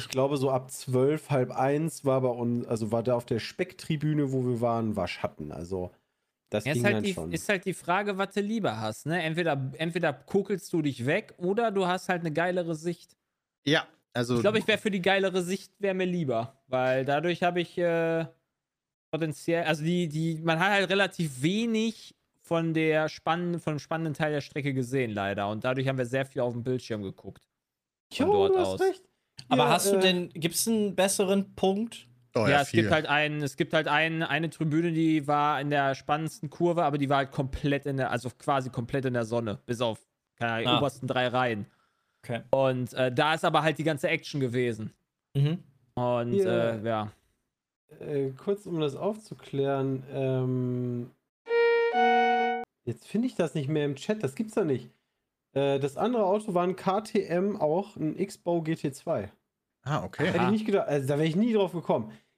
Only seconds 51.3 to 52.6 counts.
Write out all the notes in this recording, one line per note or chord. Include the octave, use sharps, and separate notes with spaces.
A#4
A#3 F#5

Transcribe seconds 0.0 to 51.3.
ich glaube, so ab zwölf, halb eins war bei uns, also war da auf der Specktribüne, wo wir waren, war Schatten. Also das ist, halt dann die, ist halt die Frage, was du lieber hast. Ne? Entweder, entweder kuckelst du dich weg oder du hast halt eine geilere Sicht. Ja, also Ich glaube, ich wäre für die geilere Sicht, wäre mir lieber. Weil dadurch habe ich äh, potenziell, also die, die, man hat halt relativ wenig von der spannenden, von dem spannenden Teil der Strecke gesehen, leider. Und dadurch haben wir sehr viel auf dem Bildschirm geguckt. von Jo, dort du hast aus. recht. Aber Ja, hast du äh, denn, gibt es einen besseren Punkt? oh, ja, ja, es gibt halt einen, es gibt halt einen, eine Tribüne, die war in der spannendsten Kurve, aber die war halt komplett in der, also quasi komplett in der Sonne, bis auf keine Ahnung, Ah. obersten drei Reihen. Okay. Und äh, da ist aber halt die ganze Action gewesen. Mhm. Und Ja. äh, ja. Äh, kurz um das aufzuklären, ähm,